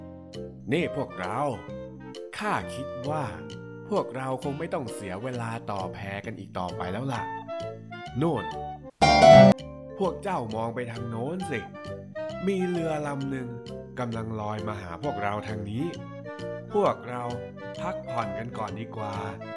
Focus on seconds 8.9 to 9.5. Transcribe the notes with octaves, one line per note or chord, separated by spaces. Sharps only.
D2 F5 G5
E5 F#5
C3 D#3 G3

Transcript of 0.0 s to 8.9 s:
นี่พวกเราข้าคิดว่าพวกเราคงไม่ต้องเสียเวลาต่อแพกันอีกต่อไปแล้วล่ะโน่น